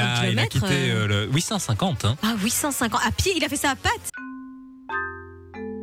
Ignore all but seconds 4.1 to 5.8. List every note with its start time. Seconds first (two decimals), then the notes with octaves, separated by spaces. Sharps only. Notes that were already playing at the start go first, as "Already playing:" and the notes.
4.14 C4 F#6
4.89 F2 G4 C6 D#6 G6 A6
5.54 G#3 B3 A4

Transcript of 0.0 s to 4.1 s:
a, 850 il a quitté euh, le 850 hein. Ah 850 à pied, il a fait ça à pattes.